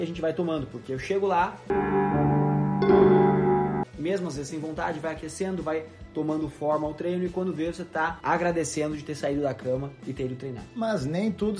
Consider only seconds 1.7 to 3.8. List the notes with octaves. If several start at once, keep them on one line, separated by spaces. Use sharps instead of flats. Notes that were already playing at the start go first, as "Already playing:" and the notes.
Already playing: D2 D3 G3 G4
D2 D3 G3
G4
D2 D3 G3 F#4